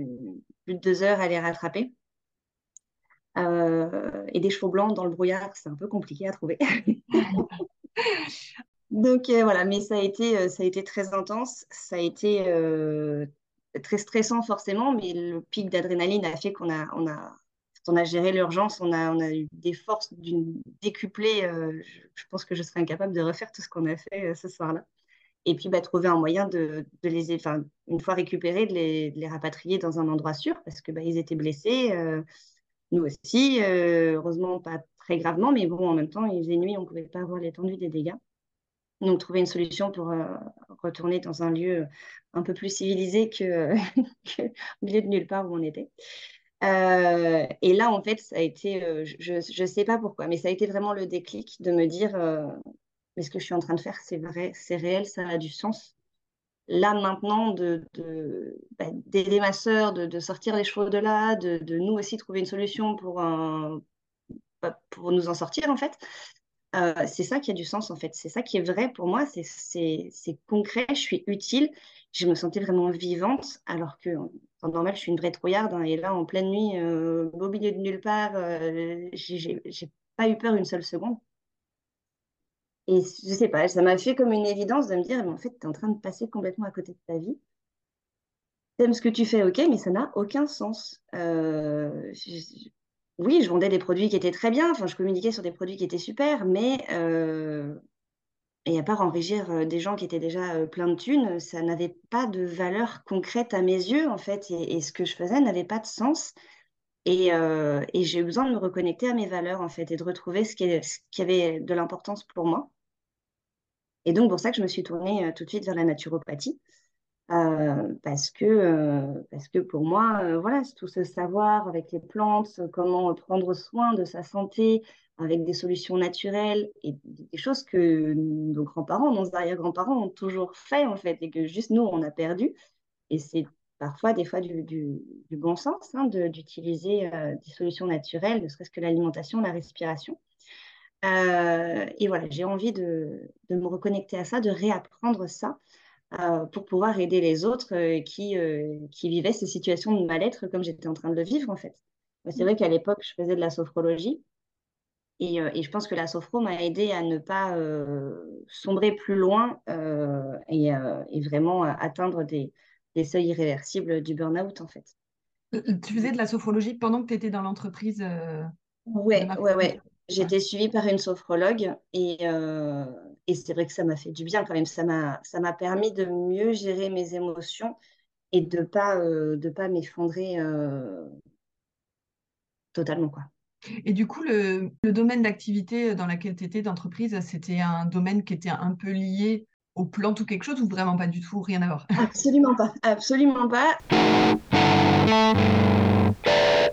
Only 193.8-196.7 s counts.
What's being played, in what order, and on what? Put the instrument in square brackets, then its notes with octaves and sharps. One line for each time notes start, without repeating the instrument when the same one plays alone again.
[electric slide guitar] F3 A3 D#4 F#4 G#4 A#4
G2 D3 E4 A4 F#5 A#5
A3 A5
G2 A3
A4 B4 D5 E5 A#5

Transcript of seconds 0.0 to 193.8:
plus de deux heures à les rattraper. Et des chevaux blancs dans le brouillard, c'est un peu compliqué à trouver. Donc euh, voilà, mais ça a été, euh, ça a été très intense, ça a été euh, très stressant forcément, mais le pic d'adrénaline a fait qu'on a, on a, on a géré l'urgence, on a, on a eu des forces d'une décuplée. je, pense que je serais incapable de refaire tout ce qu'on a fait ce soir-là. Et puis bah, trouver un moyen de, les, enfin une fois récupérés, de les, de les, rapatrier dans un endroit sûr parce que bah, ils étaient blessés, nous aussi, heureusement pas très gravement, mais bon en même temps il faisait nuit, on pouvait pas avoir l'étendue des dégâts. Donc, trouver une solution pour euh, retourner dans un lieu un peu plus civilisé que, que, au milieu de nulle part où on était. Euh, et là, en fait, ça a été, euh, je ne sais pas pourquoi, mais ça a été vraiment le déclic de me dire, mais ce que je suis en train de faire, c'est vrai, c'est réel, ça a du sens. Là, maintenant, de, bah, d'aider ma sœur, de, sortir les chevaux de là, de, nous aussi trouver une solution pour, bah, pour nous en sortir, en fait. Euh, c'est ça qui a du sens en fait. C'est ça qui est vrai pour moi. C'est concret. Je suis utile. Je me sentais vraiment vivante, alors que en normal, je suis une vraie trouillarde. Hein, et là, en pleine nuit, euh, milieu de nulle part, euh, j'ai pas eu peur une seule seconde. Et je sais pas, ça m'a fait comme une évidence de me dire, mais en fait, tu es en train de passer complètement à côté de ta vie. T'aimes ce que tu fais, ok, mais ça n'a aucun sens. Euh, oui, je vendais des produits qui étaient très bien, enfin, je communiquais sur des produits qui étaient super, mais euh, et à part enrichir euh, des gens qui étaient déjà euh, plein de thunes, ça n'avait pas de valeur concrète à mes yeux, en fait, et, ce que je faisais n'avait pas de sens. Et, euh, et j'ai eu besoin de me reconnecter à mes valeurs, en fait, et de retrouver ce qui, ce qui avait de l'importance pour moi. Et donc, pour ça que je me suis tournée tout de suite vers la naturopathie. Euh, parce que euh, parce que pour moi euh, voilà tout ce savoir avec les plantes comment prendre soin de sa santé avec des solutions naturelles et des choses que nos grands-parents nos arrière-grands-parents ont toujours fait en fait et que juste nous on a perdu et c'est parfois des fois du, du, du bon sens hein, d'utiliser des solutions naturelles ne serait-ce que l'alimentation la respiration. Et voilà j'ai envie de, de me reconnecter à ça de réapprendre ça euh, pour pouvoir aider les autres euh, qui, euh, qui vivaient ces situations de mal-être comme j'étais en train de le vivre en fait. C'est vrai qu'à l'époque, je faisais de la sophrologie. Et, et je pense que la sophro m'a aidé à ne pas sombrer plus loin et, et, vraiment atteindre des, des seuils irréversibles du burn-out en fait. Tu faisais de la sophrologie pendant que tu étais dans l'entreprise Ouais, ouais, ouais. J'étais suivie par une sophrologue et, euh, et c'est vrai que ça m'a fait du bien quand même. Ça m'a, permis de mieux gérer mes émotions et de pas, euh, de pas m'effondrer euh, totalement, quoi. Et du coup, le, le domaine d'activité dans lequel tu étais d'entreprise, c'était un domaine qui était un peu lié aux plantes ou quelque chose ou vraiment pas du tout, rien à voir? Absolument pas, absolument pas.